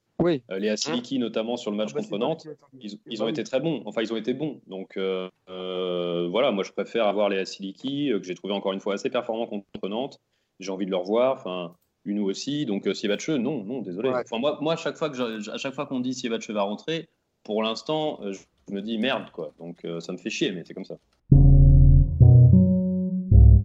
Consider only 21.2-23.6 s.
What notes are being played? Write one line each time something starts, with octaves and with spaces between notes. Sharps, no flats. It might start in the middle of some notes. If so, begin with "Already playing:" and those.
E1 C#3
F#2 B2
F#3
C2 G#2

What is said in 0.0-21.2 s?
oui. euh, Léa Siliki notamment sur le match Ah bah, contre Nantes, ils, bah ont oui. été très bons. Enfin, ils ont été bons. Donc euh, euh, voilà, moi je préfère avoir Léa Siliki, euh, que j'ai trouvé encore une fois assez performant contre Nantes. J'ai envie de le revoir. Enfin, Unou aussi. Donc euh, Siebatcheux, non, non, désolé. Ouais. Enfin, moi, moi, à chaque fois que je- à chaque fois qu'on dit Siebatcheux va rentrer, pour l'instant, euh, je me dis merde quoi. Donc euh, ça me fait chier, mais c'est comme ça.